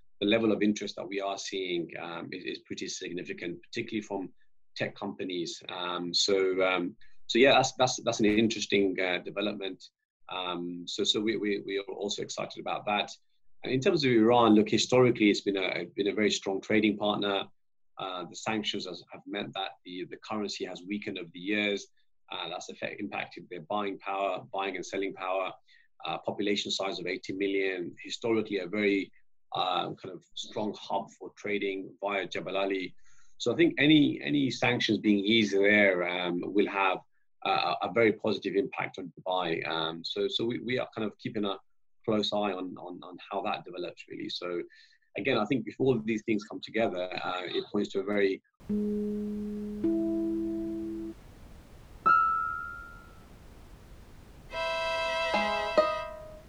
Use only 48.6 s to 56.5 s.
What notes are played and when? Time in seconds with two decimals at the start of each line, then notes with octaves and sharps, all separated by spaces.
48.69 G#3
49.84 E4
52.06 E6 F6
54.51 C5 E5 B5
55.34 G#3
55.78 D#5